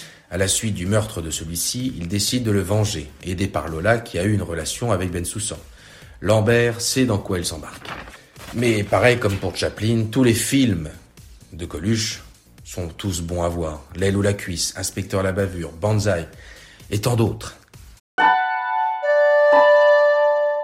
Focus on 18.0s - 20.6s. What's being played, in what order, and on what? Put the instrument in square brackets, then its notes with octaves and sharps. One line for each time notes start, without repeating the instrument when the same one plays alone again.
[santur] F#5 A5 B5
[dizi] D5
[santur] A5 B5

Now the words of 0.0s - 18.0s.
À la suite du meurtre de celui-ci, il décide de le venger, aidé par Lola qui a eu une relation avec Ben Soussan. Lambert sait dans quoi il s'embarque. Mais pareil comme pour Chaplin, tous les films de Coluche sont tous bons à voir. L'aile ou la cuisse, Inspecteur la bavure, Banzai et tant d'autres.